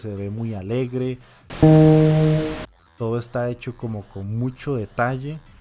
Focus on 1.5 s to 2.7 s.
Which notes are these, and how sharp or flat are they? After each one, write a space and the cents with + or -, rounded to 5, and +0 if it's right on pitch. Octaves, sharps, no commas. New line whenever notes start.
D#3 +0